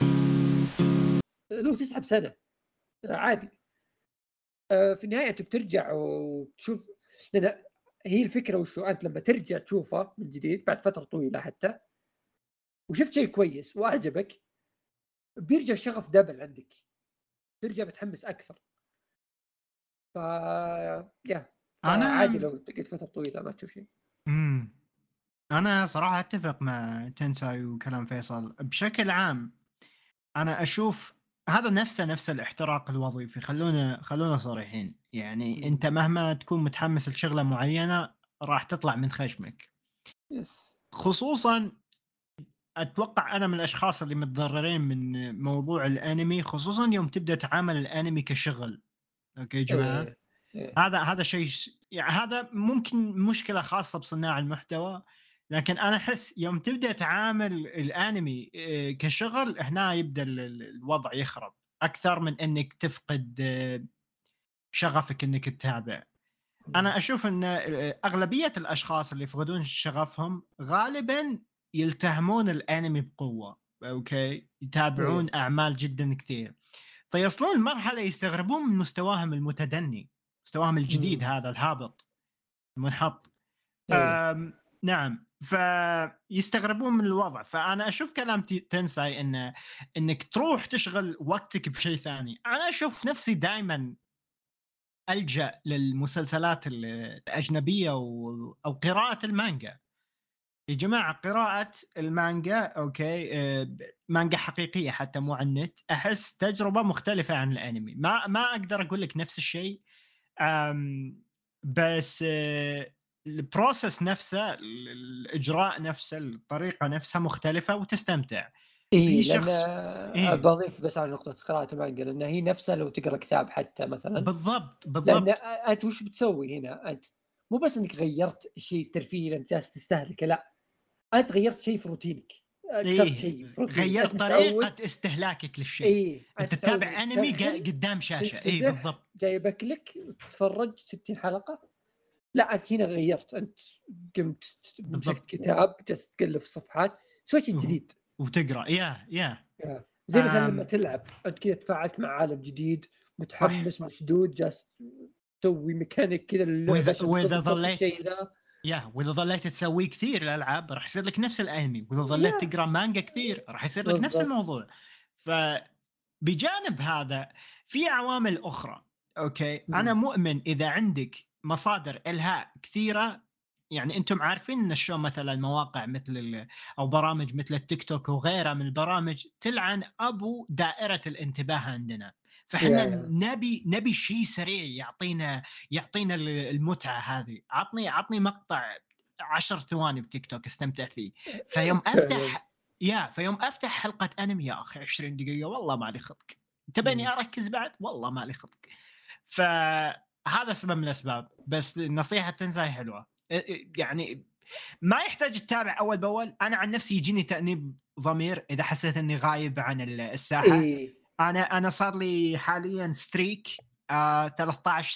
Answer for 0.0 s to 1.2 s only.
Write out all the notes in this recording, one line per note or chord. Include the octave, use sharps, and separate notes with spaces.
C#2 C#3 F3
C#2 C#3 F3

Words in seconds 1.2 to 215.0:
لو تسحب سنه عادي. آه، في النهاية أنت بترجع وتشوف لأن هي الفكرة وشو؟ أنت لما ترجع تشوفه من جديد بعد فترة طويلة حتى وشفت شيء كويس وأعجبك بيرجع الشغف دبل عندك. ترجع متحمس أكثر. ف يا. أنا- عادي لو تقعد فترة طويلة ما تشوف شيء. امم أنا صراحة أتفق مع تنساي وكلام فيصل. بشكل عام أنا أشوف هذا نفسه نفس الاحتراق الوظيفي. خلونا خلونا صريحين. يعني أنت مهما تكون متحمس لشغلة معينة راح تطلع من خشمك. خصوصا أتوقع أنا من الأشخاص اللي متضررين من موضوع الأنمي خصوصا يوم تبدأ تعامل الأنمي كشغل. okay جماعة؟ إيه. إيه. هذا هذا شيء يعني هذا ممكن مشكلة خاصة بصناع المحتوى. لكن أنا أحس يوم تبدأ تعامل الأنمي إيه، كشغل هنا يبدأ ال- ال- الوضع يخرب. أكثر من إنك تفقد آه، شغفك إنك تتابع. أنا أشوف إن آه، أغلبية الأشخاص اللي يفقدون شغفهم غالبا يلتهمون الأنمي بقوة okay؟ يتابعون أعمال جدا كثير. فيصلون لمرحلة يستغربون من مستواهم المتدني مستواهم الجديد. هذا الهابط المنحط. إيه. نعم. فيستغربون من الوضع. فأنا أشوف كلام تنساي ان إنك تروح تشغل وقتك بشيء ثاني. أنا أشوف نفسي دائما ألجأ للمسلسلات ال- الأجنبية أو قراءة المانجا. يا جماعة قراءة المانجا okay آه، مانجا حقيقية حتى مو على النت. أحس تجربة مختلفة عن الأنمي. ما ما أقدر أقول لك نفس الشيء بس آه، ال process نفسه ال- الإجراء نفسه الطريقة نفسها مختلفة وتستمتع. اي شخص- إيه؟ إيه. بضيف بس على نقطة قراءة المانجا لأن هي نفسها لو تقرأ كتاب حتى مثلا. بالضبط بالضبط. لأن أنت وش بتسوي هنا؟ أنت مو بس إنك غيرت شيء ترفيهي انت جالس تستهلكه لا. أنت غيرت شيء في روتينك. إيه. شيء في روتينك. غيرت أنت طريقة استهلاكك للشيء. اي أنت تتابع أنمي قدام شاشة. اي. بالضبط. جايبك لك تتفرج 60 حلقة. لا انت هنا غيرت انت قمت. مسكت كتاب جالس تقلب الصفحات سويت شيء. جديد وتقرأ yeah yeah زي مثلا. لما تلعب انت كذا تفاعلت مع عالم جديد متحمس مشدود جالس تسوي ميكانيك كذا وإذا تضبط ظليت- yeah وإذا ظليت تسوي كثير الألعاب راح يصير لك نفس الأنمي وإذا ظليت. تقرأ مانجا كثير راح يصير لك نفس. الموضوع فبجانب هذا في عوامل أخرى okay مم. أنا مؤمن إذا عندك مصادر إلهاء كثيرة. يعني أنتم عارفين إن الشو مثلا مواقع مثل أو برامج مثل التيك توك وغيرها من البرامج تلعن أبو دائرة الانتباه عندنا. فإحنا. نبي نبي شيء سريع يعطينا يعطينا ال- المتعة هذه. عطني عطني مقطع عشر ثواني بتيك توك استمتع فيه. فيوم. أفتح يا فيوم أفتح حلقة أنمي يا أخي 20 دقيقة والله ما لي خلق تبيني. أركز بعد؟ والله ما لي خلق فهذا سبب من الأسباب بس نصيحه تنزاي حلوة. يعني ما يحتاج تتابع أول بأول. أنا عن نفسي يجيني تأنيب ضمير إذا حسيت إني غايب عن ال- الساحة. إي. أنا أنا صار لي حاليا ستريك آه 13